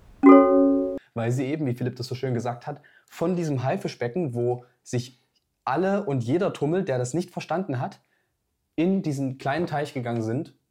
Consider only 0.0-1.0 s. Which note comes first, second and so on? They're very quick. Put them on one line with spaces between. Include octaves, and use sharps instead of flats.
C#4 F#4 A4 C#5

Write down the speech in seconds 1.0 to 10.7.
Weil sie eben, wie Philipp das so schön gesagt hat, von diesem Haifischbecken, wo sich alle und jeder tummelt, der das nicht verstanden hat, in diesen kleinen Teich gegangen sind,